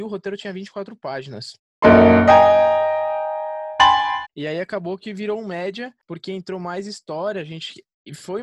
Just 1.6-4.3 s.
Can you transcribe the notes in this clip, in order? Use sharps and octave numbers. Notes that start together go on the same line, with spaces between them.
A#1 F#2 A#3 D#4 A4 C6
D#5 G5 G#5 A#5
G5 G#5 B5 C6 A6 F#7